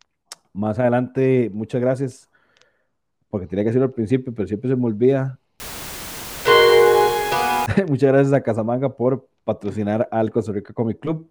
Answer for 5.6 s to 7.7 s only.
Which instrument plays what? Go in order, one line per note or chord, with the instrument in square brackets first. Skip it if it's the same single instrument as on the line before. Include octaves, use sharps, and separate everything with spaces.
[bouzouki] B2 G#3 F#4 [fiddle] A#4 C6
[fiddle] G#5
[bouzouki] A#3 B3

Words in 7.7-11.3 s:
muchas gracias a Casamanga por patrocinar al Costa Rica Comic Club.